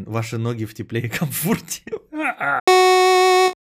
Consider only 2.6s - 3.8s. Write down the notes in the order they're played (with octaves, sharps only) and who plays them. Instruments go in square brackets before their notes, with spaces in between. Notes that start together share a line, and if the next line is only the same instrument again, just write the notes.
[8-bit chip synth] F#4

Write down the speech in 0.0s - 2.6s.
Ваши ноги в тепле и комфорте.